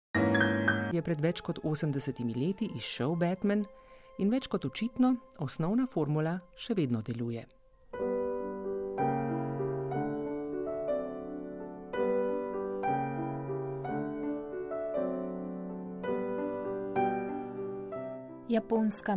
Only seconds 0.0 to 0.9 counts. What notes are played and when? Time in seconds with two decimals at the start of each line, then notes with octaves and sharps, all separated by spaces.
0.15 G#2 E3 A#3 C#4 A#6
0.35 G#6
0.40 G6
0.68 G6